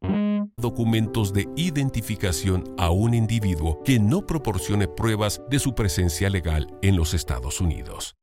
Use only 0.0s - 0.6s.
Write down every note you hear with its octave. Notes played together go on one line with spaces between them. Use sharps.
F#2
G3
G#3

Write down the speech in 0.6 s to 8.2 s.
documentos de identificación a un individuo que no proporcione pruebas de su presencia legal en los Estados Unidos.